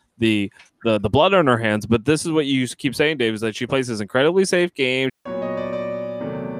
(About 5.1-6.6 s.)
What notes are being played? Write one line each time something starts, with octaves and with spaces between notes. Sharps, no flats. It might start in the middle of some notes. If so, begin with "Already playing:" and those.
A#2 F#3 B3 C#5
D#5
D5
D5
E2 C3 D#3 F#3 A3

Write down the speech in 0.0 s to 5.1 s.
the the the blood on her hands, but this is what you keep saying, Dave, is that she plays this incredibly safe game.